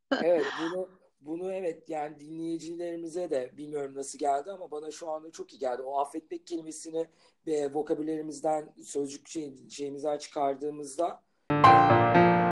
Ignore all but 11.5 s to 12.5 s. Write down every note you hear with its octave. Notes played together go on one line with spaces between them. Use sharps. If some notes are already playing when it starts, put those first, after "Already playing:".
Already playing: D3
A#1 G5 C6
A#2
F3